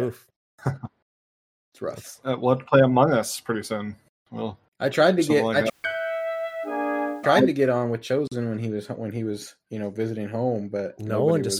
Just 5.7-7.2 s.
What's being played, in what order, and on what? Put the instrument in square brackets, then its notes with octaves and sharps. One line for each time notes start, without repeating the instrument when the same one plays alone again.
[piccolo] E5 [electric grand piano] F#6 G6 C#7
[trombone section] A#3 G#4 [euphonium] D4 [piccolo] G#5